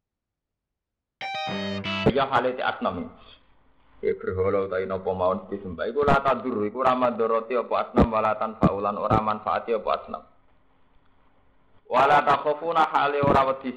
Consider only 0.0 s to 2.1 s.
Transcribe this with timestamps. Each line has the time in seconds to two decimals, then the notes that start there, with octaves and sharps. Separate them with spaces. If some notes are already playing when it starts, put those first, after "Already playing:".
1.22 G5
1.35 D#5
1.47 B1 G2
1.85 G2 E4